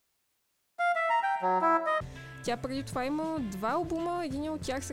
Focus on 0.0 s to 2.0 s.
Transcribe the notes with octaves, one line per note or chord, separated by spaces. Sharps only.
F5
E5
A#5
G5
F#3
E4
D#5